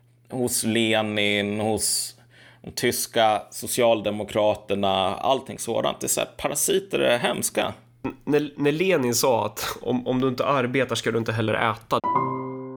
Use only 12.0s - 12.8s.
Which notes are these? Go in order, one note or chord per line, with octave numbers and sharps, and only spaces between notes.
B5
C3 C6